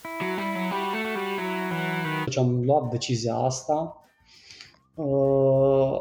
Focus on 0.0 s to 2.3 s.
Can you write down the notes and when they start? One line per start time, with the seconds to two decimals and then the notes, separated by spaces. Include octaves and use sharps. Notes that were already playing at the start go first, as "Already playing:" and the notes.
0.05 E4
0.21 F#3
0.38 G3 E4
0.55 F#3
0.71 G3 F#4
0.93 A3
1.05 F#4
1.15 G3
1.38 F#3 E4
1.71 E3 F#3
2.05 D#3 B4